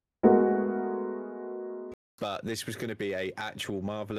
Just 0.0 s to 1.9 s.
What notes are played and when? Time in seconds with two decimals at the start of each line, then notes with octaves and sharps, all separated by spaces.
0.23 G#3 A3 B3 F#4 A#4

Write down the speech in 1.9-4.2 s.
But this was going to be a actual Marvel